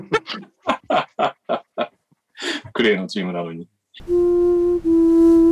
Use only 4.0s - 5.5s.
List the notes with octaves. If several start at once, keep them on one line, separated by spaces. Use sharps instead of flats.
F4
E4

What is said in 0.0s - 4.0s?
ら。クレイのチームなのに。